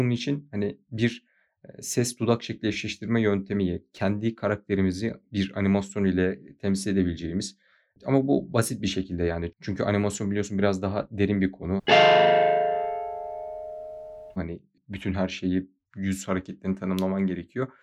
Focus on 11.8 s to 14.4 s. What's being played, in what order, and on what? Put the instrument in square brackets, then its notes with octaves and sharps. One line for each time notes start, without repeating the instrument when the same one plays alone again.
[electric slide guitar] G#4 A4 D#5 F5